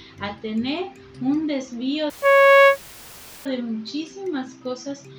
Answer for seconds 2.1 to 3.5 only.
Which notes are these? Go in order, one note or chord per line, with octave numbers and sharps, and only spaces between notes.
C#5